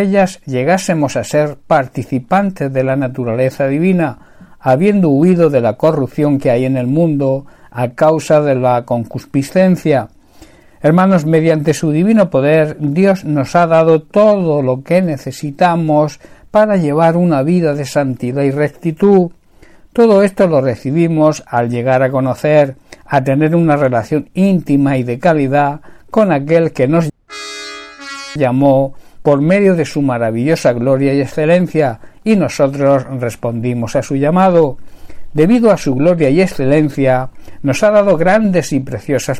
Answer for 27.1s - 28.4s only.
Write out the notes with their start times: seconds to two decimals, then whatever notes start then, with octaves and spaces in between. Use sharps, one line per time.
27.30 D4 E4 G#4
27.98 C#4